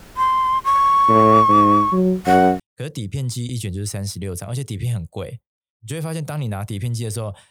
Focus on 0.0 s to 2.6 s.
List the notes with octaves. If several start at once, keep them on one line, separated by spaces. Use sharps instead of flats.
C6
C#6
A2
G#2
F#3
F#2 F#5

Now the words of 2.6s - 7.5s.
可是底片机一卷就是三十六张，而且底片很贵，你就会发现，当你拿底片机的时候，